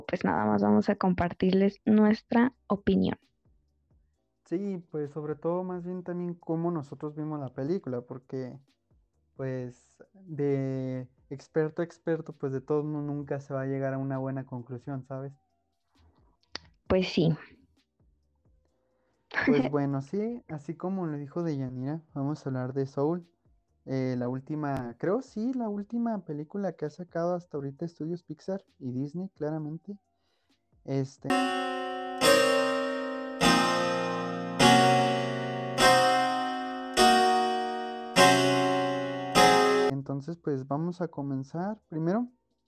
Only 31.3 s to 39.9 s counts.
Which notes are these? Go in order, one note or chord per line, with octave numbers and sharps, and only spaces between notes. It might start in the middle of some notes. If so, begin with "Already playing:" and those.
Already playing: C4 F#4 C#5
C4 D#4 A#4 C#5
A#2 F3 C4 D#4
C3 F#3 A#3 C#4 F#4
C4 D#4 F#4 C5
A#3 D#4 F#4
C3 F#3 C#4 F#4 C5
F#3 C4 D#4 G#4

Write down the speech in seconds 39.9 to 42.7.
entonces, pues vamos a comenzar. Primero,